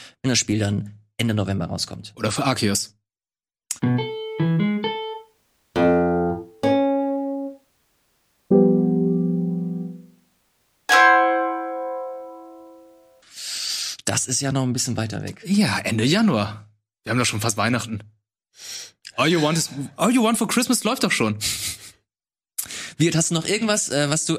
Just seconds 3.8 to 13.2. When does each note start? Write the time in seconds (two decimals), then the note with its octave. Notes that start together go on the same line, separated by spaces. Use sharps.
3.83 B2
3.98 A4
4.40 E3
4.60 G#3
4.84 A4
5.76 F2
6.63 C#4
8.50 F3 G3 B3 G4
10.89 E4 C5 F#5 G#5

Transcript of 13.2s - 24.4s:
Das ist ja noch ein bisschen weiter weg. Ja, Ende Januar. Wir haben doch schon fast Weihnachten. All you want is, all you want for Christmas läuft doch schon. Wirt, hast du noch irgendwas, äh, was du...